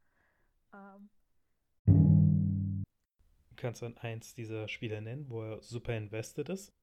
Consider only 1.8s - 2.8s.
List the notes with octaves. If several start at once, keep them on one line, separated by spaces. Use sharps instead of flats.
G2 D#3 G3 C#4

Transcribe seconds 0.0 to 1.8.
ähm,